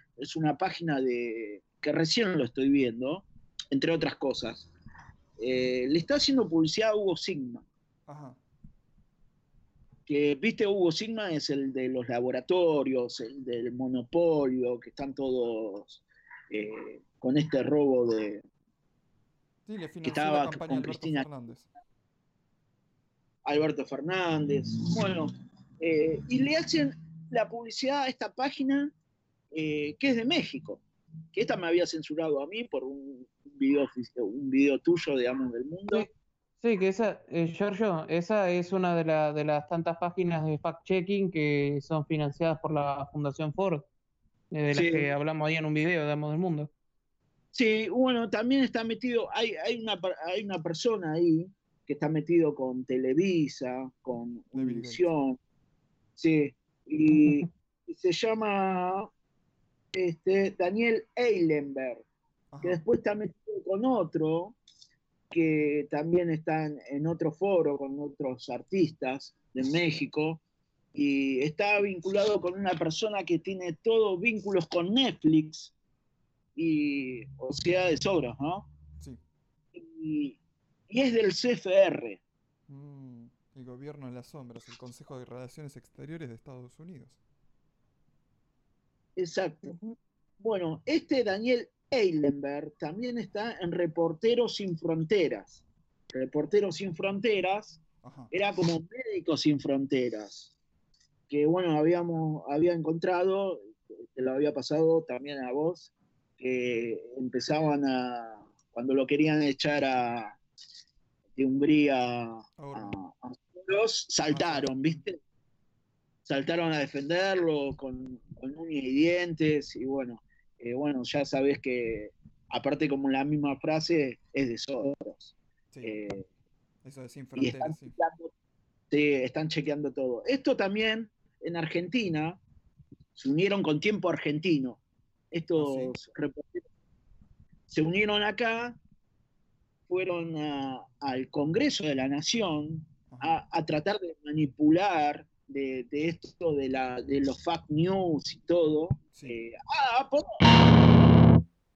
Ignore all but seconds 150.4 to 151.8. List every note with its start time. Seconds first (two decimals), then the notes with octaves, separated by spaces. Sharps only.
150.42 E2 A#2 A#5